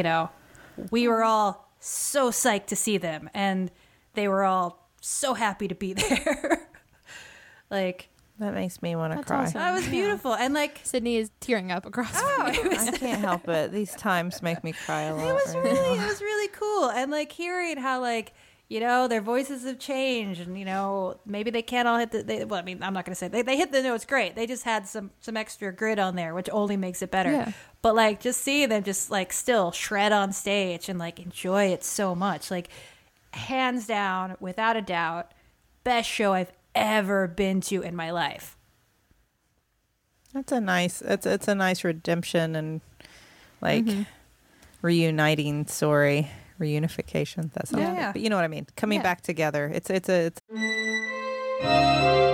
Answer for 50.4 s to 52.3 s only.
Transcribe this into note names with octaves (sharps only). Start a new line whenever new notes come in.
A3 B6
C5
C#2 C#3 D#4 D#5 F5 E6
G4 C5 F5